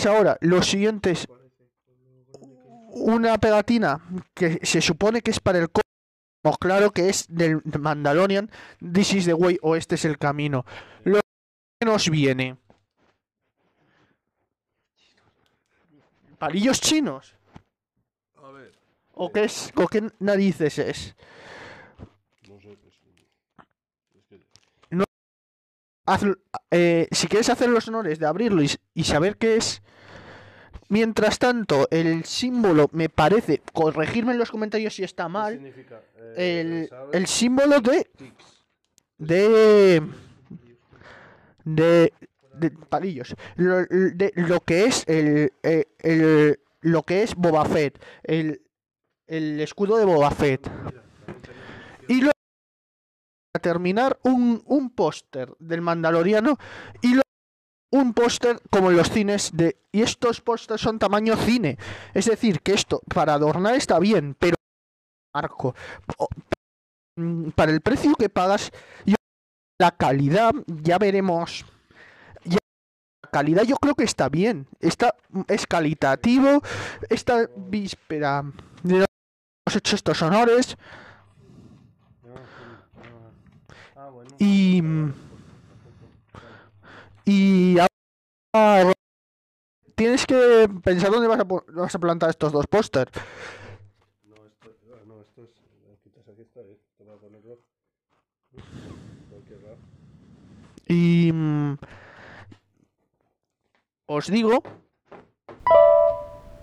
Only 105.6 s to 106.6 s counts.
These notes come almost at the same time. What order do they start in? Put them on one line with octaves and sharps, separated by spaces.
B5 E5 D5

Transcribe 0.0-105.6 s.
ahora, lo siguiente es una pegatina que se supone que es para el co- como claro que es del Mandalorian, This is the way o este es el camino. Lo que nos viene. ¿Palillos chinos? A ver, ¿O qué es? ¿O qué narices es? no sé. Es, que Haz- eh, si quieres hacer los honores de abrirlo y, y saber qué es. Mientras tanto, el símbolo me parece, corregirme en los comentarios si está ¿qué mal, significa? Eh, el, símbolo de de de, de palillos. Lo, de lo que es el, eh, el- lo que es Boba Fett el, el escudo de Boba Fett. Y luego para terminar un, un póster del Mandaloriano y luego un póster como en los cines de y estos pósters son tamaño cine es decir que esto para adornar está bien pero marco mm, para el precio que pagas yo la calidad ya veremos ya, la calidad yo creo que está bien está es calitativo esta víspera hemos hecho estos honores No, no. Ah, bueno. Y- Vale. Y ahora tienes que pensar dónde vas a, po- vas a plantar estos dos pósters. No, esto, ah, no, esto es. Quitas aquí está, eh. Te voy a ponerlo. Cualquier lado. Y mm, os digo